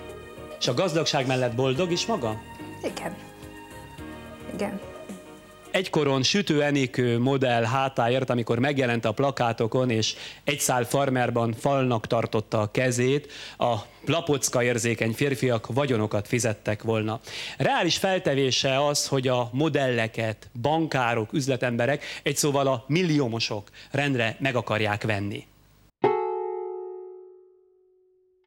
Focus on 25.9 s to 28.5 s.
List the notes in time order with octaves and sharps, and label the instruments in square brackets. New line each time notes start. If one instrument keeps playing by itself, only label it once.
[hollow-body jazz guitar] F#4 G#4 A4